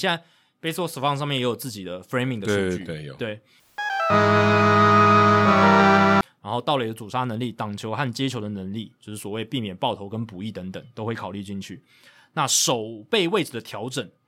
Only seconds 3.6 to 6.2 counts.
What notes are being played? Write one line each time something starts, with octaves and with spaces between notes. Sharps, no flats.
G#5
G5
E5
G#2 E3 G#3 D#5
G2 E3 G3 C#5
A#4
G4